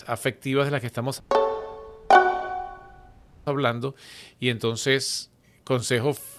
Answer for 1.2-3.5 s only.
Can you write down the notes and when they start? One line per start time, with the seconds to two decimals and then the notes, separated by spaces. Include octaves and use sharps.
1.31 A4 C#5
2.10 F#4 F#5 G5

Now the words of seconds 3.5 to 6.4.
hablando y entonces consejo